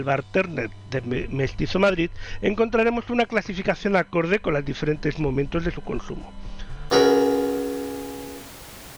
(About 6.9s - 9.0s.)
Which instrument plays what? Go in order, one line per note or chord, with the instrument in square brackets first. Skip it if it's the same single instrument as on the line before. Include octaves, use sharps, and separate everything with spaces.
[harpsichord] C#2 F#4 G#4 A#4 B5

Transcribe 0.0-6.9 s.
bartender de Mestizo Madrid, encontraremos una clasificación acorde con los diferentes momentos de su consumo.